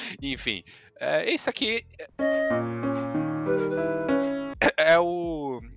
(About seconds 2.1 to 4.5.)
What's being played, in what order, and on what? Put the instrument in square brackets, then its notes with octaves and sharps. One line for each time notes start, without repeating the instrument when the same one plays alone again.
[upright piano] C#4 [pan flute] D#5
[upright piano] A#2
C#4
D#3
[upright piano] G3 [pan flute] B4
[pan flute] A#4
B4
[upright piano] E4
C#4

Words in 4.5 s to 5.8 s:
é o.